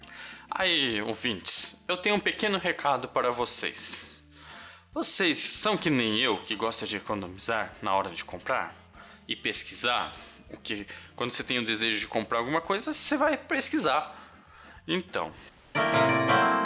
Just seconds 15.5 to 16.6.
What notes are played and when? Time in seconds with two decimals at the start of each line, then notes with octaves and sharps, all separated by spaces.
15.75 G3 A3 A#3 E4 A#4 D5
15.92 A2 C3 A#3 A#5
16.09 D5
16.28 F#3 G3 A3 A#3 C4 E4